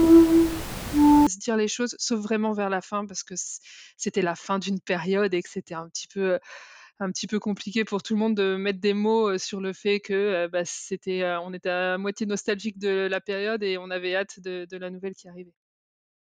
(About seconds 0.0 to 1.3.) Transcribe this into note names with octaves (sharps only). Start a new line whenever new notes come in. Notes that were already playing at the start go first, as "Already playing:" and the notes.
Already playing: E4
D4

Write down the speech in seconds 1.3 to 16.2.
se dire les choses, sauf vraiment vers la fin parce que c'était la fin d'une période et que c'était un petit peu, un petit peu compliqué pour tout le monde de mettre des mots, heu, sur le fait que, bah, c'était, on était à moitié nostalgique de la période et on avait hâte de de la nouvelle qui arrivait.